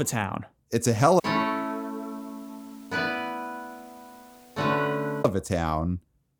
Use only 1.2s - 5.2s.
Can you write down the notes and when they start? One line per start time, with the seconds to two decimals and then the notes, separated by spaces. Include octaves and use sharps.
1.24 A3 C#4 E4 A4 C#5
2.91 B3 E4 B4 D5
4.56 D3 A3 C#4 F#4 B4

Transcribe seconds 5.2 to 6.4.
of a town.